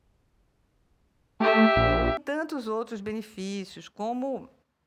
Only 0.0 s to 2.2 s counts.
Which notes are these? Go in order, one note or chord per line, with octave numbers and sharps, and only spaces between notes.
A3 G4 E5
A#1